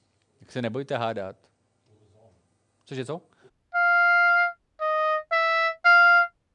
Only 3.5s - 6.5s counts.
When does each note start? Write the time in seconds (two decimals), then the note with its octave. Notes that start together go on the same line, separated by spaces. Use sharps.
3.75 F5
4.80 D#5
5.32 E5
5.85 F5